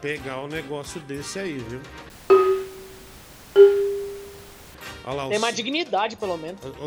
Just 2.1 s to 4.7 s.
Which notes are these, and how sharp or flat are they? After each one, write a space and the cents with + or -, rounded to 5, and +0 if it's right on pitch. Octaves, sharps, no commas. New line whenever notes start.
G4 -45
G4 +35